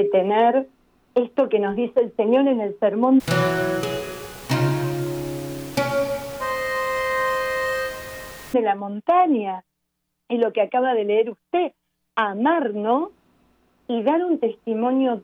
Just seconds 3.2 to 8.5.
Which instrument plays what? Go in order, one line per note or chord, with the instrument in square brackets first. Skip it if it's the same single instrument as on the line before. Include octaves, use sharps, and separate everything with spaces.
[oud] E3 F#3
G#4
C#3 D#4 F4
C#4
[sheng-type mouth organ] C5 D#5 C6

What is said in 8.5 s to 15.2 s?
de la Montaña, y lo que acaba de leer usted, amarnos y dar un testimonio